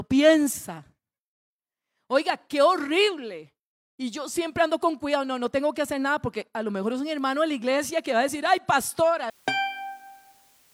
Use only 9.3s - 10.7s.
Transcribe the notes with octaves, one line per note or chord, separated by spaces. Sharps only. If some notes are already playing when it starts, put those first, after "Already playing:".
G5